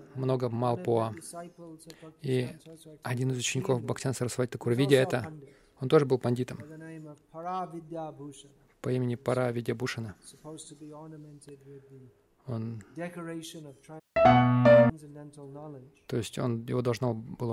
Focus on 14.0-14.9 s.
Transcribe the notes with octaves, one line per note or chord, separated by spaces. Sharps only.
E5
B2 F#5
A#3 D5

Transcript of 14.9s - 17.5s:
то есть он, его должно было